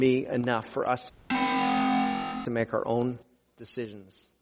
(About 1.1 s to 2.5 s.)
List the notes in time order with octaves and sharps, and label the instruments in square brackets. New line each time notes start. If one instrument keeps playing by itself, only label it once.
[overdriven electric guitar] C4 F#5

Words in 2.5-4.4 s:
to make our own decisions,